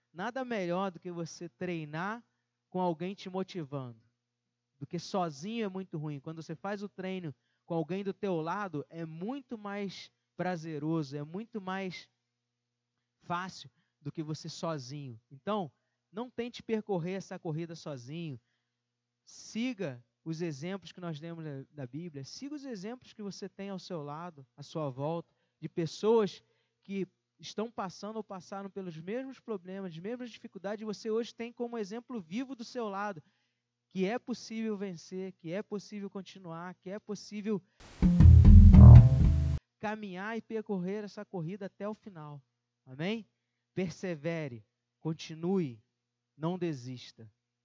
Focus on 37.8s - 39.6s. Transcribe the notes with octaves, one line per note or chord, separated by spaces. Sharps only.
F3
A#1 E2
E1 F#2
D#1 C#3
D2 C3
D#2 C3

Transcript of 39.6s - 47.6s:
caminhar e percorrer essa corrida até o final. Amém? Persevere, continue, não desista.